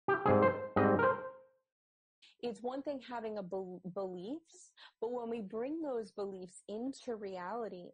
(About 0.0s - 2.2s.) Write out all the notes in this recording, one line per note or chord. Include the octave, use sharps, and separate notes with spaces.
G4
G#2 G3 C4 G#4
C5
G#2 G3 C4 D#5
A#4
C5